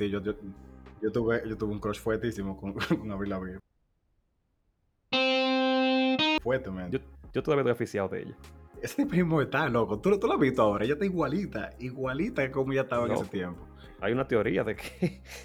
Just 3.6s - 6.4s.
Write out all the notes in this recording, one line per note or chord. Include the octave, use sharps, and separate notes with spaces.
C4
D#4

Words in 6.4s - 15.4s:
Fuerte, man. Yo, yo todavía estoy oficiado de ella. Ese primo está loco. ¿Tú, tú lo has visto ahora. Ella está igualita, igualita como ella estaba en ese tiempo. Hay una teoría de que,